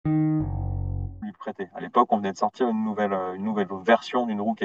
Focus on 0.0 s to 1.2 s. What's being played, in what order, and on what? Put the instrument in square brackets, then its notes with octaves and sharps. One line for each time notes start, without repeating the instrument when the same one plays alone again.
[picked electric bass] D#3
F#1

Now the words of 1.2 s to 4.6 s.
lui prêter. À l'époque, on venait de sortir une nouvelle, euh, une nouvelle version d'une roue qui